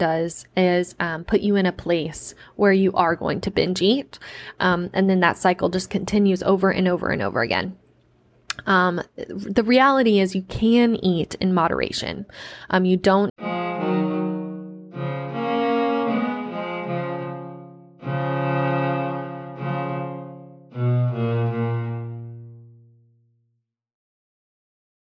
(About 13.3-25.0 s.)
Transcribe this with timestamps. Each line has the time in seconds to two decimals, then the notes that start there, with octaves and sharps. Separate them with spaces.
13.39 F3 G#3
13.78 D#3 F#3
14.93 C#3 F3
15.32 A#3 C#4
16.09 G#3 B3
16.48 F3 G#3
16.87 C#3 F3
18.02 C#3 F3
19.57 C#3 F3
20.73 B2
21.11 A#2
21.50 A#2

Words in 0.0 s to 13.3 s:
does is um, put you in a place where you are going to binge eat. Um, and then that cycle just continues over and over and over again. Um, the reality is you can eat in moderation. Um, you don't